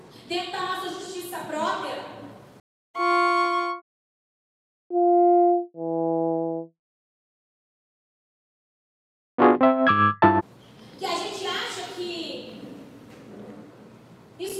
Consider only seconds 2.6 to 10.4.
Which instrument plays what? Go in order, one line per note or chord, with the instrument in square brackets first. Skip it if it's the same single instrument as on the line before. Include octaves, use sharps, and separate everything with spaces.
[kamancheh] F4 C#6
[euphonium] F4
E3
[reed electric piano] B3 D4 F4 F#4 G#4
C4 E5
G#2 D6 E6 G#6
G2 E4 F4 E5 A5